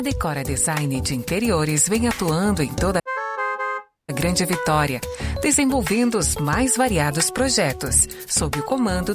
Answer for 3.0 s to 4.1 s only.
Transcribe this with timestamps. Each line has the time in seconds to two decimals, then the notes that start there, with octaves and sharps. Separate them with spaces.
3.06 C5
3.16 A4 C#5
3.37 G#4 C5
3.58 G#4 C5